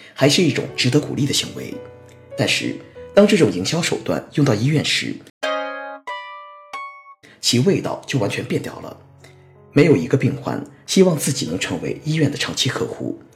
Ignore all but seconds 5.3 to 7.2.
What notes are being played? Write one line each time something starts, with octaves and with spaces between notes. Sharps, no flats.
C#4 C5 D#5 G#5
D5 B5
C#6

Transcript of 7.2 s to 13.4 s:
其味道就完全变掉了。没有一个病患希望自己能成为医院的长期客户。